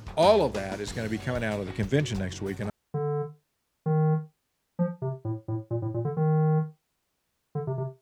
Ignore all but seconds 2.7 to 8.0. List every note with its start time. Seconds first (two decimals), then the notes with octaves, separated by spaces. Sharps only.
2.94 D3
3.86 D#3
4.79 F3
5.02 C3
5.25 A2
5.48 A2
5.71 A#2
5.82 A2
5.94 A#2
6.05 D3
6.17 D#3
7.55 D3
7.67 C3
7.78 C3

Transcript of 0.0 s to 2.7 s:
All of that is going to be coming out of the convention next week, and